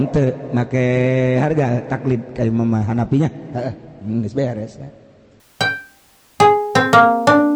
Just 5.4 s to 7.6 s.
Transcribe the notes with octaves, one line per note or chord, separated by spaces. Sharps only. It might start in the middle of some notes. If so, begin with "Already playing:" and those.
G5
G#4
C4
A#3
D4